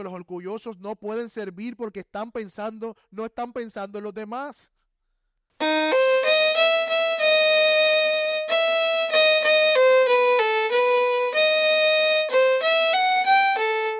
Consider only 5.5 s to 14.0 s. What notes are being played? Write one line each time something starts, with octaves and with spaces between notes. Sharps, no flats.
D#4
C5
D#5
E5
E5
D#5
E5
D#5
D#5
C5
B4
A4
B4
D#5
C5
E5
F#5
G5
A4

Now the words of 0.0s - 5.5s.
Los orgullosos no pueden servir porque están pensando, no están pensando en los demás.